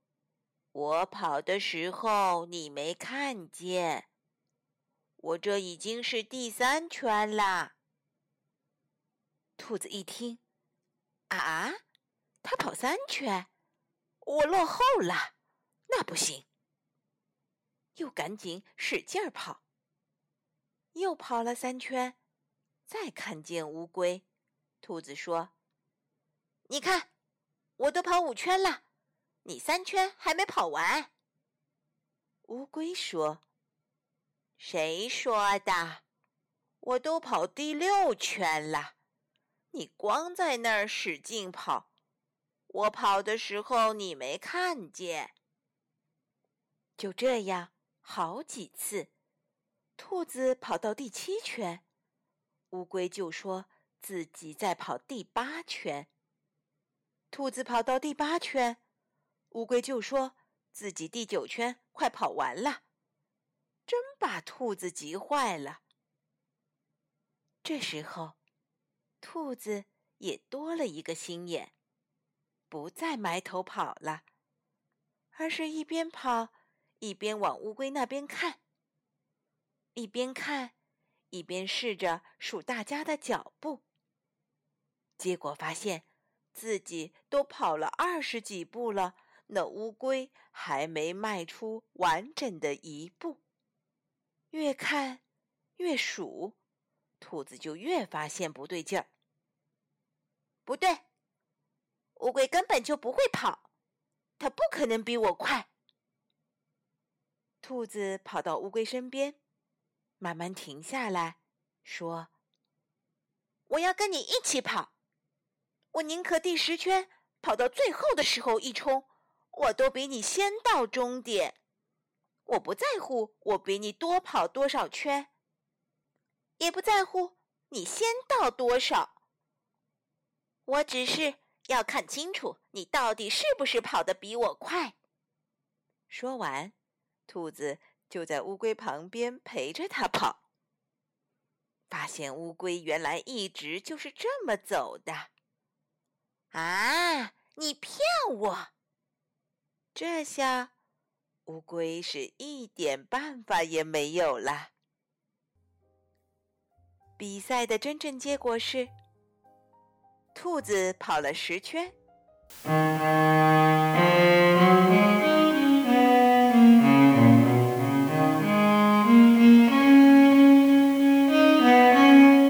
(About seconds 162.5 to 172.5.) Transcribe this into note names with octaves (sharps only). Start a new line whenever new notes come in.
D#3
D#3
F3
F#3
G#3
D#4
C#4
B3
A#3
C#3
A#2
B2
C#3
D#3
G#3
A#3
A#3
C#4
C#4
C#4
C#4
D#4
B3
C#4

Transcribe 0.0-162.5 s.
：“我跑的时候你没看见，我这已经是第三圈了。”兔子一听，啊，他跑三圈，我落后了，那不行。又赶紧使劲儿跑，又跑了三圈，再看见乌龟，兔子说：“你看，我都跑五圈了，你三圈还没跑完。”乌龟说：“谁说的？我都跑第六圈了。”你光在那儿使劲跑，我跑的时候你没看见。就这样好几次，兔子跑到第七圈，乌龟就说自己在跑第八圈。兔子跑到第八圈，乌龟就说自己第九圈快跑完了，真把兔子急坏了。这时候。兔子也多了一个心眼，不再埋头跑了，而是一边跑一边往乌龟那边看，一边看一边试着数大家的脚步。结果发现自己都跑了二十几步了，那乌龟还没迈出完整的一步。越看越数。兔子就越发现不对劲儿。不对，乌龟根本就不会跑，它不可能比我快。兔子跑到乌龟身边，慢慢停下来说：“我要跟你一起跑，我宁可第十圈跑到最后的时候一冲，我都比你先到终点。我不在乎我比你多跑多少圈。”也不在乎你先到多少，我只是要看清楚你到底是不是跑得比我快。说完，兔子就在乌龟旁边陪着它跑。发现乌龟原来一直就是这么走的。啊！你骗我！这下乌龟是一点办法也没有了。比赛的真正结果是，兔子跑了十圈，